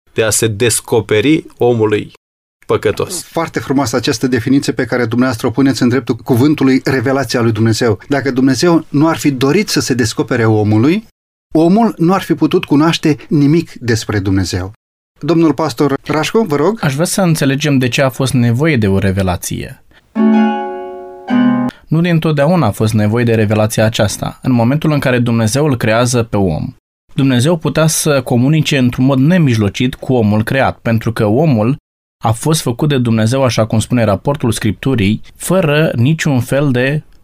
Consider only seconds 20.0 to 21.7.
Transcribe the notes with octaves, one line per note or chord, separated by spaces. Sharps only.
A3 C#4 F#4
F5 F#5 G#5 F#6
C3 G#3 B3 F#5 G5